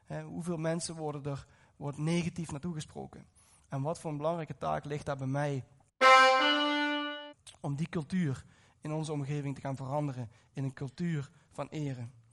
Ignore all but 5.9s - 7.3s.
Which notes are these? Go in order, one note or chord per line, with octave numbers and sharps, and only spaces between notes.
C4
D4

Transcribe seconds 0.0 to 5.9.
Hoeveel mensen worden er, wordt negatief naartoe gesproken? En wat voor een belangrijke taak ligt daar bij mij